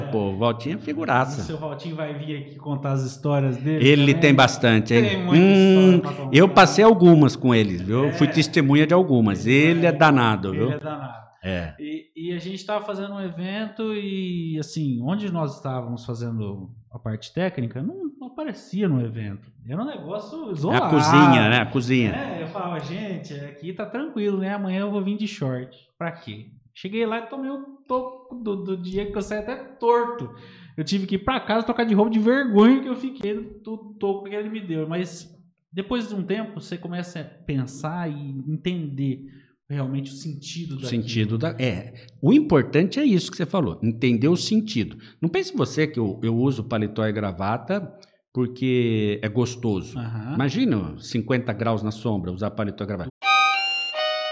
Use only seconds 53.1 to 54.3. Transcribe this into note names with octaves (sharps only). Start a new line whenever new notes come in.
G5 D#6
F6
D#5 F#5